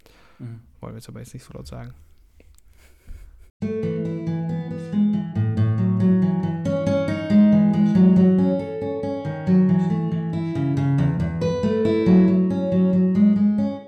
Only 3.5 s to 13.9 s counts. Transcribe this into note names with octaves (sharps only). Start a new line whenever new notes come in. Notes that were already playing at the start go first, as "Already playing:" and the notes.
A3
E3
E4
E3
B3
B3
G#3
E3
A2
A2
F#3
F#3
E3
E3
C#4
C#4
D#4
G#3
E3
G#3
F#3
F#3
C#4
A4
C#4
C#4
D#3
F#3
E3
A3
E3
E4
C#3
C#3
E2
E2
B4
A3
E4
F#3
F#3
C#4
F#3
F#3
G#3
G#3
C#4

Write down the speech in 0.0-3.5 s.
Mhm. Wollen wir jetzt aber jetzt nicht so laut sagen.